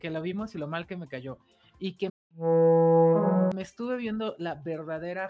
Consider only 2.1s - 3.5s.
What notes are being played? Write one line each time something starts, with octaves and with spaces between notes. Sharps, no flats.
E3
G#3
F#3